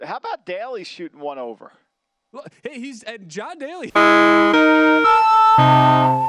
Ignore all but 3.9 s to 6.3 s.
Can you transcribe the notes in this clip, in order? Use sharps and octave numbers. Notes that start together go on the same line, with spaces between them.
G#3 E4
D#4 A#4 D#5
A5 E6
C3 D#4